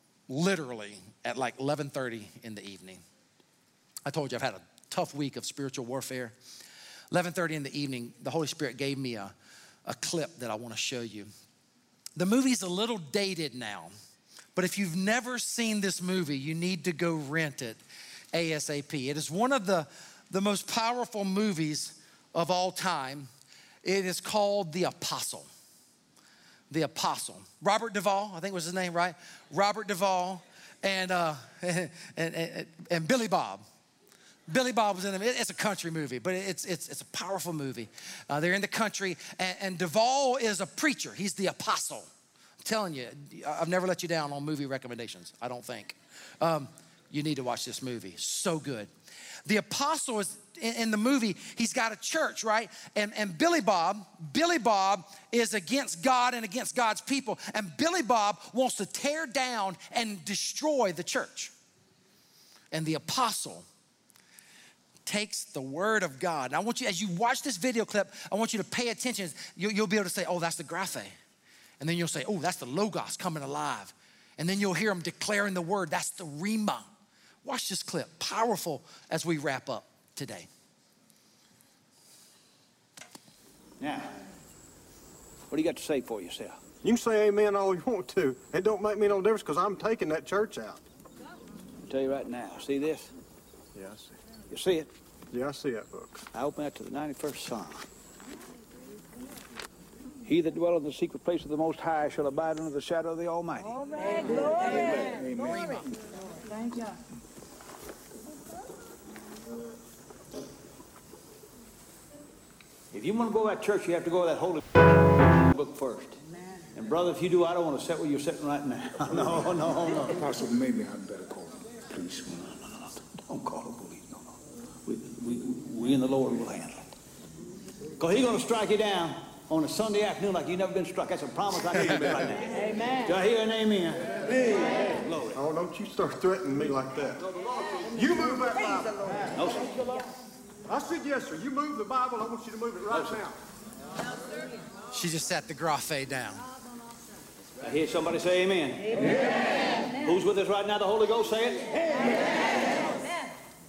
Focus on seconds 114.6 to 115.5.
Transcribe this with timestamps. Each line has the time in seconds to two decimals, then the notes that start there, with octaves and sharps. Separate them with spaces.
114.75 F#2 C#3 E3 B4
115.19 F2 C3 E3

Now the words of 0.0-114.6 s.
literally at like 11:30 in the evening. I told you I've had a tough week of spiritual warfare. 11:30 in the evening, the Holy Spirit gave me a, a clip that I want to show you. The movie's a little dated now, but if you've never seen this movie, you need to go rent it ASAP. It is one of the, the most powerful movies of all time. It is called The Apostle. The Apostle. Robert Duvall, I think was his name, right? Robert Duvall and, uh, and, and, and Billy Bob. Billy Bob was in it. It's a country movie, but it's, it's, it's a powerful movie. Uh, they're in the country, and, and Duvall is a preacher. He's the apostle. I'm telling you, I've never let you down on movie recommendations, I don't think. Um, you need to watch this movie. So good. The apostle is in, in, the movie, he's got a church, right? And, and Billy Bob, Billy Bob is against God and against God's people. And Billy Bob wants to tear down and destroy the church. And the apostle takes the word of God. And I want you, as you watch this video clip, I want you to pay attention. You'll, you'll be able to say, oh, that's the graphe. And then you'll say, oh, that's the Logos coming alive. And then you'll hear them declaring the word. That's the Rhema. Watch this clip. Powerful as we wrap up today. Now, what do you got to say for yourself? You can say amen all you want to. It don't make me no difference because I'm taking that church out. I'll tell you right now. See this? Yeah, I see. You see it? Yeah, I see that book. I open that to the 91st Psalm. He that dwelleth in the secret place of the Most High shall abide under the shadow of the Almighty. Amen. Glory. Amen. Amen. Thank you. If you want to go to that church, you have to go to that holy